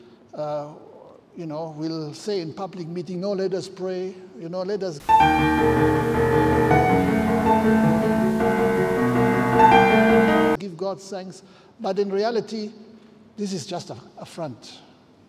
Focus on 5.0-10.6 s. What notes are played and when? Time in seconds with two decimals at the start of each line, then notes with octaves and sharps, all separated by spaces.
5.09 A5
5.20 D#2 G5
5.38 D#2
5.58 E1
5.76 D#2
5.95 D#2
6.14 E1
6.32 D#2
6.52 E1
6.70 E3 F#5
6.89 F#2
7.07 A3
7.27 F#1
7.46 A3 A5
7.64 A3
7.83 E3
8.02 A3
8.21 F#3
8.40 C2
8.58 C2
8.77 F#3
8.97 B2
9.15 C2
9.33 B2
9.52 C2
9.59 A5
9.71 C2 G5
9.90 A3
10.09 C2
10.28 D#4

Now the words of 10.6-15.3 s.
give God thanks. But in reality, this is just a, a front.